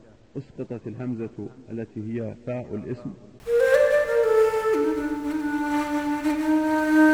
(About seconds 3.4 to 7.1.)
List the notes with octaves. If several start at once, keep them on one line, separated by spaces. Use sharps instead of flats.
A#4
C5
D5
D5
A#4
A4
D4
D#4
D4
D4
D#4
D4
D#4
D4
D#4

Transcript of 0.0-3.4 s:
أسقطت الهمزة التي هي فاء الاسم